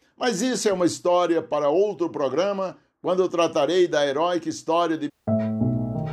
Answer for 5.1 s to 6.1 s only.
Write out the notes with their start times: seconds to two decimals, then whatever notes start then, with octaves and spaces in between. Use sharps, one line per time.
5.27 A2 E5
5.61 B1
5.95 D#3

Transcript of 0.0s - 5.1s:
Mas isso é uma história para outro programa, quando eu tratarei da heróica história de